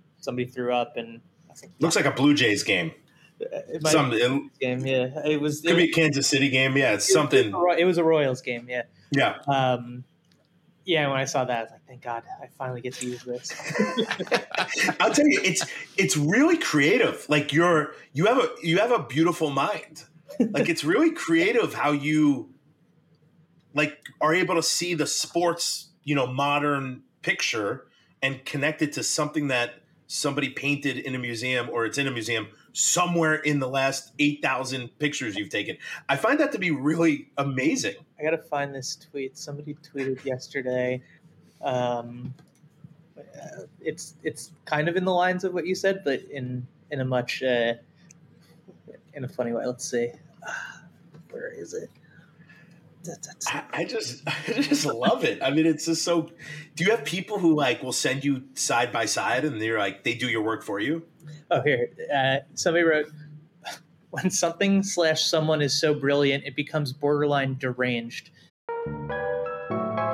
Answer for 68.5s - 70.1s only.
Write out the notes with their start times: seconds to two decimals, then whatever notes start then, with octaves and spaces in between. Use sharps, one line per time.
68.69 A#4
68.86 D2
69.10 B4 D5 G5 G#6
69.46 E6
69.70 A2 F#3 F#4 E5 C#6
69.97 C5 E5 G#5 C6 C#6